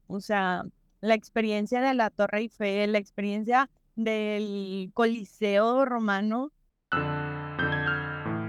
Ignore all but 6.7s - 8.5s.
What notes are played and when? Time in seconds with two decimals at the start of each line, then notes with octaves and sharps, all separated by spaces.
6.92 F2 D3 E6 F#6
7.58 F2 D3 G6
7.72 G#6
7.86 F6 G6
8.25 A2 E3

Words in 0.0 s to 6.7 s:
O sea, la experiencia de la Torre Eiffel, la experiencia del Coliseo Romano